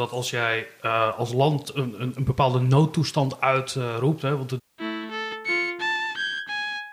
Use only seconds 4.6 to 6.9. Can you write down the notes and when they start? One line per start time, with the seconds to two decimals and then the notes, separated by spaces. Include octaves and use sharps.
4.79 A3 E4
5.11 A4
5.45 F4 C#7
5.80 A5
6.17 G6 G#6
6.48 G#5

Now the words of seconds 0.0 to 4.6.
Dat als jij eh, als land een, een, een bepaalde noodtoestand uitroept, hè, want de